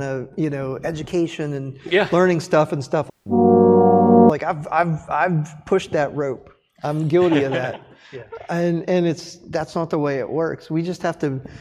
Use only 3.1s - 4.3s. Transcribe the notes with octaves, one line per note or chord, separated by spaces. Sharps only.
G2 F#3 A#3 F#4